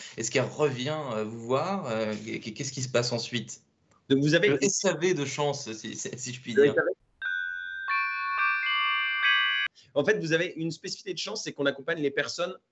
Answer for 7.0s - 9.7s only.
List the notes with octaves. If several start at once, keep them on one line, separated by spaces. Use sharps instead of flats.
F#6 G6
C#6 A6 D7
C#6 D6 G6 D7
C7 F#7
G6 G#6 B6 C#7 D#7 F#7